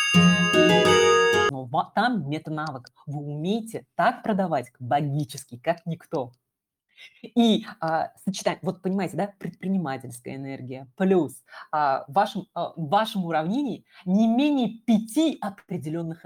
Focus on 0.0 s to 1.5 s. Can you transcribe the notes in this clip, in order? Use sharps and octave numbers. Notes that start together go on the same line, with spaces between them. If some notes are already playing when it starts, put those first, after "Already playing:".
Already playing: D#6 G#6 C#7 F7
F3 G#3
D#4 F#4
G#4 B4
F#4 A#4 D#6 G#6 C#7 F#7
F4 G#4